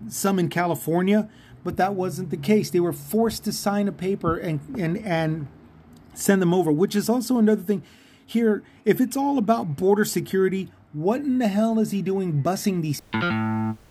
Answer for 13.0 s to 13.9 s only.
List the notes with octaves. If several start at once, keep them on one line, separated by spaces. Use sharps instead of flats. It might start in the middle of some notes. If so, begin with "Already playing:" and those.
A2
F3
A2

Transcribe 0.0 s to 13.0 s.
some in California. But that wasn't the case. They were forced to sign a paper and, and, and send them over, which is also another thing. Here, if it's all about border security, what in the hell is he doing busing these